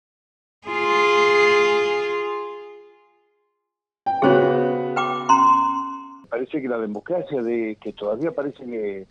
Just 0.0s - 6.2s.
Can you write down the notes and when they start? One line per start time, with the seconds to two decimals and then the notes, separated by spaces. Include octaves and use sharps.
0.68 F4 G#4
4.06 G5
4.22 C#3 B3 F#4 G#4 C5 C#5
4.96 B4 G5 D6
5.29 C#4 A#5 C6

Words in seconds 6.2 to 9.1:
parece que la democracia de que todavía parece que